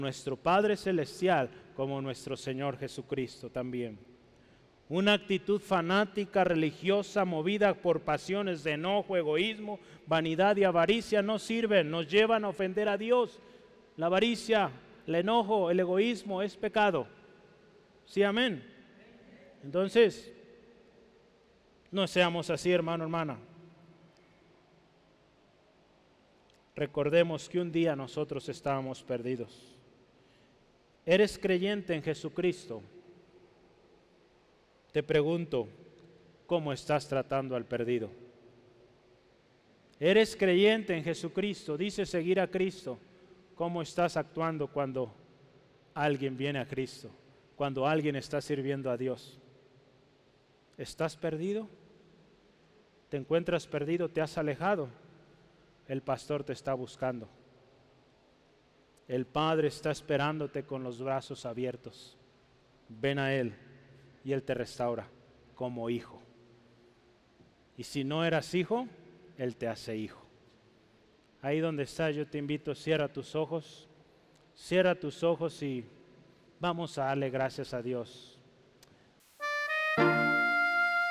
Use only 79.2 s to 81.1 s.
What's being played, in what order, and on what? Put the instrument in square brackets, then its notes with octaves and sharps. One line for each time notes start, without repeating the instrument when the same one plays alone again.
[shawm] D5
D#5
[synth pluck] D#3 A#3 D4 F4 [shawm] F5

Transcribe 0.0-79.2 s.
nuestro Padre Celestial, como nuestro Señor Jesucristo también. Una actitud fanática, religiosa, movida por pasiones de enojo, egoísmo, vanidad y avaricia no sirven, nos llevan a ofender a Dios. La avaricia, el enojo, el egoísmo es pecado. Sí, amén. Entonces, no seamos así, hermano, hermana. Recordemos que un día nosotros estábamos perdidos. ¿Eres creyente en Jesucristo? Te pregunto, ¿cómo estás tratando al perdido? ¿Eres creyente en Jesucristo? Dice seguir a Cristo. ¿Cómo estás actuando cuando alguien viene a Cristo? Cuando alguien está sirviendo a Dios. ¿Estás perdido? ¿Te encuentras perdido? ¿Te has alejado? el pastor te está buscando. El Padre está esperándote con los brazos abiertos. Ven a Él y Él te restaura como hijo. Y si no eras hijo, Él te hace hijo. Ahí donde estás, yo te invito, cierra tus ojos, cierra tus ojos y vamos a darle gracias a Dios